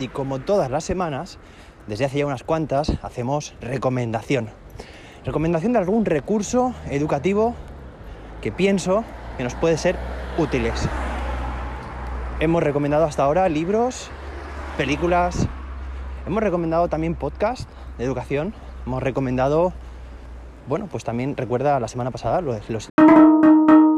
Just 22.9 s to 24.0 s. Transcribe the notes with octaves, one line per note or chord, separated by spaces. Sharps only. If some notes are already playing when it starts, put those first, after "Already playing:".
D#4
E4
D#4
D#4
D#4